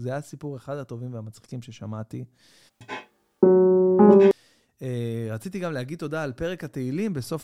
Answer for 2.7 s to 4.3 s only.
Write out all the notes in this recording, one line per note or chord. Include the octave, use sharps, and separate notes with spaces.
F#3
G#3
G3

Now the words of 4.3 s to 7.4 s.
Uh, רציתי גם להגיד תודה על פרק התהילים, בסוף